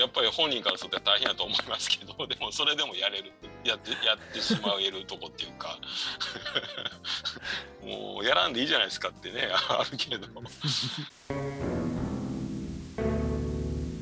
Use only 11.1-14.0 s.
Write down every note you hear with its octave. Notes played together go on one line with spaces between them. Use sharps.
C#3
F1 A#1 E2 B2
E1 C2
A1 D2 B2 A3